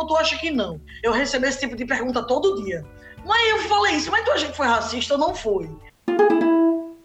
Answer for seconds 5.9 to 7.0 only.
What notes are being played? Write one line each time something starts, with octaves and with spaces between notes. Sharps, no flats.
F4
G#4
E4
E4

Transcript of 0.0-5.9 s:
ou tu acha que não? Eu recebo esse tipo de pergunta todo dia. Mas eu falei isso, mas tu acha que foi racista ou não foi?